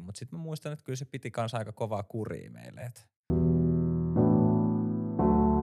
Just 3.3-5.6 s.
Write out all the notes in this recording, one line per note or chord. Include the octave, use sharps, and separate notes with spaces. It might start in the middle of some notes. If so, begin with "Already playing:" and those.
Already playing: E2 B2 G3
A2 E3 B3 D4 F#4
D2 D3 F#3 A3